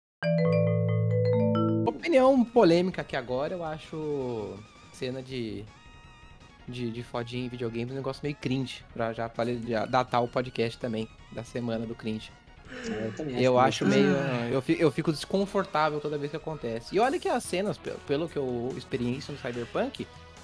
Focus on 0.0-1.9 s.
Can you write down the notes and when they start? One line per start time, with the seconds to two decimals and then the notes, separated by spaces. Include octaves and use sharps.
0.23 E3 D5
0.38 B4
0.45 A2
0.53 D5
0.67 A2
0.89 A2
1.11 A2 B4
1.25 B4
1.33 A3
1.40 D5
1.55 A2 E4
1.69 E4